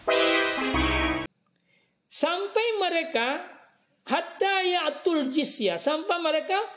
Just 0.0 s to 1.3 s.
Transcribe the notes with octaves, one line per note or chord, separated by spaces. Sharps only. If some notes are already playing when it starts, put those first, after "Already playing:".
E4 G4 B4 C5 D#5 E5
C4 G#4
C2 D#4 E4 C#6 D7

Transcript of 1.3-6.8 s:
Sampai mereka hatta ya'tul jizya sampai mereka